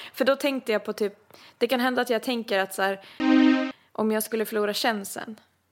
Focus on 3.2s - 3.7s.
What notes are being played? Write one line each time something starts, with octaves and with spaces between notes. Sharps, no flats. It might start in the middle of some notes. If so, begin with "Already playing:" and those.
Already playing: C4 D#4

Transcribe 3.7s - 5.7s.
om jag skulle förlora känseln.